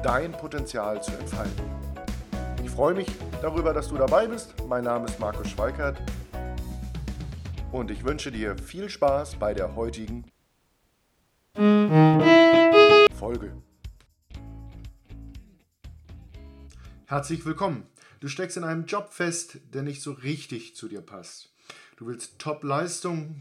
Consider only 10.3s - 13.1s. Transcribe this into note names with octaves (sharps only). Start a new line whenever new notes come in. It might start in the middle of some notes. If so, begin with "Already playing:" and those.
G#3
D#3
E4
G#4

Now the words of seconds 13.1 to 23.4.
Folge. Herzlich willkommen. Du steckst in einem Job fest, der nicht so richtig zu dir passt. Du willst Top-Leistungen,